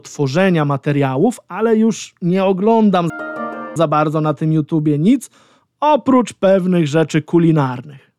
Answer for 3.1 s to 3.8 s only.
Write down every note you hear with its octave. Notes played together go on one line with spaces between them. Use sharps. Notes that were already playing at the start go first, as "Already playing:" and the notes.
Already playing: D#4 F5
D#5
A#3 D5
C5